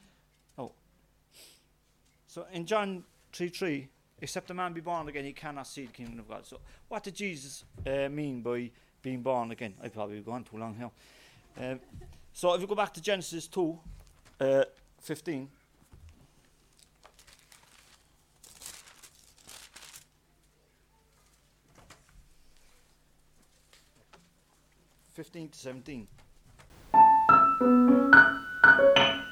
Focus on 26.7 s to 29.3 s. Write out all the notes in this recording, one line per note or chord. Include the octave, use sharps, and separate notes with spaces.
A5
E6
B3
C#4
F#6
F#6
C#5
F#7